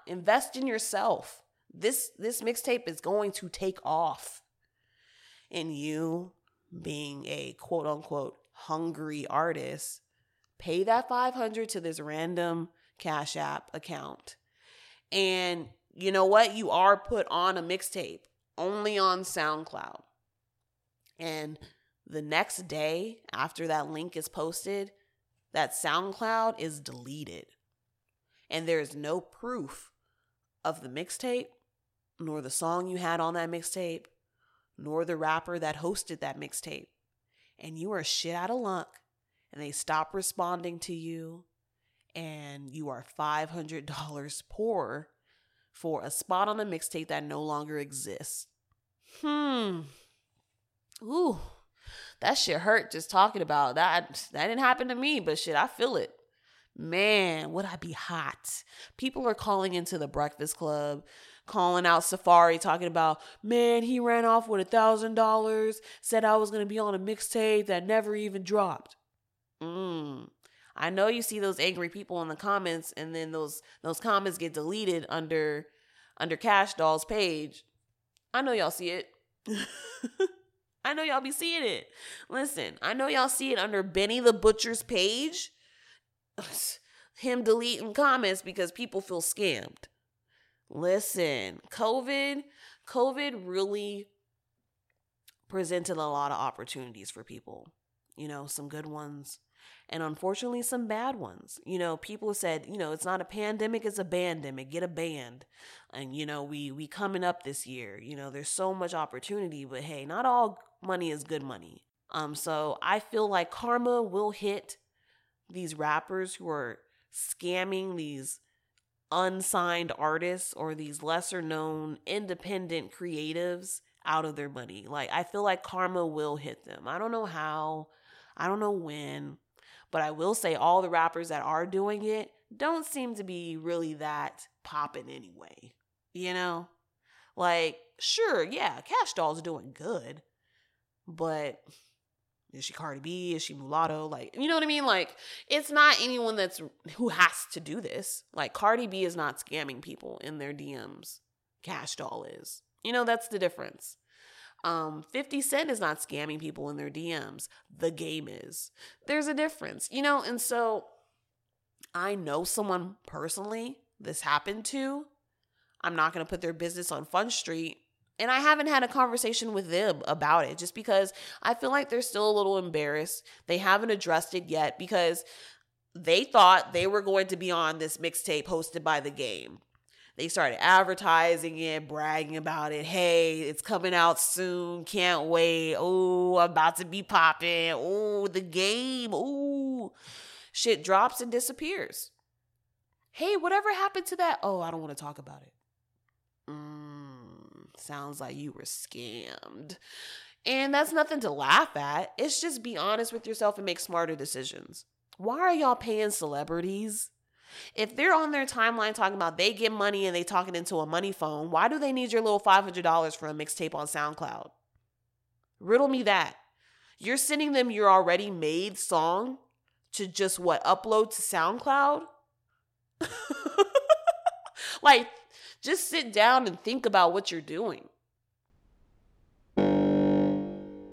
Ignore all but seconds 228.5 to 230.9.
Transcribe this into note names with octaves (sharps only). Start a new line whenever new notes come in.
G1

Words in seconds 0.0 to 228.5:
Invest in yourself. This this mixtape is going to take off. And you being a quote unquote hungry artist, pay that 500 to this random Cash App account. And you know what? You are put on a mixtape only on SoundCloud. And the next day after that link is posted, that SoundCloud is deleted. And there's no proof of the mixtape, nor the song you had on that mixtape, nor the rapper that hosted that mixtape. And you are shit out of luck. And they stop responding to you. And you are $500 poorer for a spot on a mixtape that no longer exists. Hmm. Ooh, that shit hurt just talking about that. That didn't happen to me, but shit, I feel it. Man, would I be hot? People are calling into the Breakfast Club, calling out Safari, talking about, man, he ran off with a thousand dollars, said I was gonna be on a mixtape that never even dropped. Mm. I know you see those angry people in the comments, and then those those comments get deleted under under Kash Doll's page. I know y'all see it. I know y'all be seeing it. Listen, I know y'all see it under Benny the Butcher's page. Him deleting comments because people feel scammed. Listen, COVID, COVID really presented a lot of opportunities for people. You know, some good ones, and unfortunately some bad ones. You know, people said, you know, it's not a pandemic, it's a bandemic. Get a band. And you know, we we coming up this year. You know, there's so much opportunity, but hey, not all money is good money. Um so I feel like karma will hit these rappers who are scamming these unsigned artists or these lesser known independent creatives out of their money. Like I feel like karma will hit them. I don't know how, I don't know when, but I will say all the rappers that are doing it don't seem to be really that popping anyway. You know? Like, sure, yeah, Kash Doll's doing good, but is she Cardi B? Is she Mulatto? Like, you know what I mean? Like, it's not anyone that's who has to do this. Like, Cardi B is not scamming people in their DMs. Kash Doll is. You know, that's the difference. Um, 50 Cent is not scamming people in their DMs. The game is. There's a difference, you know, and so I know someone personally this happened to. I'm not going to put their business on Fun Street. And I haven't had a conversation with them about it just because I feel like they're still a little embarrassed. They haven't addressed it yet because they thought they were going to be on this mixtape hosted by the game. They started advertising it, bragging about it. Hey, it's coming out soon. Can't wait. Oh, about to be popping. Oh, the game. Oh, shit drops and disappears. Hey, whatever happened to that? Oh, I don't want to talk about it. Mm, sounds like you were scammed. And that's nothing to laugh at. It's just be honest with yourself and make smarter decisions. Why are y'all paying celebrities? If they're on their timeline talking about they get money and they talking into a money phone, why do they need your little $500 for a mixtape on SoundCloud? Riddle me that. You're sending them your already made song to just what upload to SoundCloud? like just sit down and think about what you're doing.